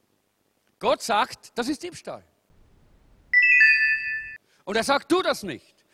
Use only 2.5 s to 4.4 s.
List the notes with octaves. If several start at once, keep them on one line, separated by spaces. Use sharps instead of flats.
B6
E7
D#7
A6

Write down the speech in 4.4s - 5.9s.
Und er sagt, tu das nicht.